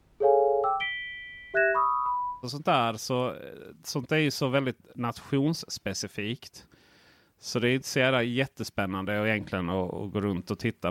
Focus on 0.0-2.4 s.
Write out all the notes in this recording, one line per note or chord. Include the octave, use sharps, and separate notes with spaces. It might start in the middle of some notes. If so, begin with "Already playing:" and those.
G#4 A4 C#5 F5 G#5
G5 D6 E6
B6 D7 G7
G4 E5 F#6 G#6 A#6 E7
B5 C#6 D#6 E6
B5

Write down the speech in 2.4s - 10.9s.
och sånt där. Så, sånt är ju så väldigt nationsspecifikt. Så det är inte så jävla jättespännande och egentligen att, att gå runt och titta